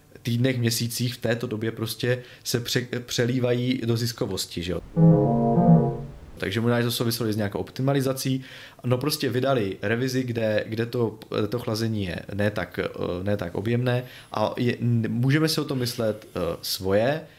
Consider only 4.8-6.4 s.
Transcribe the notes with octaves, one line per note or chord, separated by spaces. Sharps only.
G#2 E3
C#3
A#2
A#2 F3
E3
C#3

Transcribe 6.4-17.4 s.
takže možná to souviselo s nějakou optimalizací, no prostě vydali revizi, kde, kde to, to chlazení je ne tak, ne tak objemné a je, můžeme si o tom myslet uh, svoje,